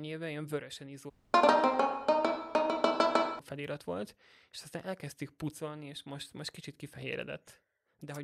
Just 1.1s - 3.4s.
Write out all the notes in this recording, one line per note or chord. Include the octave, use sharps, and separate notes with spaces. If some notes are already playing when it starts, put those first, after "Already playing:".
F4
D4
D#4
C4
C#4
D#4
E4
D#4
E4
E4
E4
E4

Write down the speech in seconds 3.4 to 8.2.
felirat volt, és aztán elkezdtük pucolni, és most, most kicsit kifehéredett. De hogy